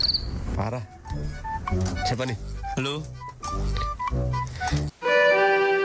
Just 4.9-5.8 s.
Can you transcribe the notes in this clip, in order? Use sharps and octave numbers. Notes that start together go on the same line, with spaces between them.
B4 D5
G4